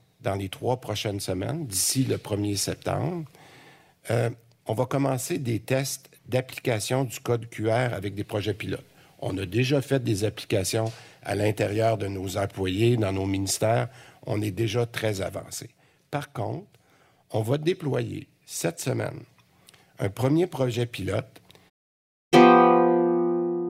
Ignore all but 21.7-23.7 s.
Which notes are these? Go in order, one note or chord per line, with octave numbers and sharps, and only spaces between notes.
F3 B3 G4 C5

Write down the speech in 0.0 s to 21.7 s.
dans les trois prochaines semaines, d'ici le 1er septembre, euh, on va commencer des tests d'application du code QR avec des projets pilotes. On a déjà fait des applications à l'intérieur de nos employés, dans nos ministères. On est déjà très avancé. Par contre, on va déployer cette semaine un premier projet pilote.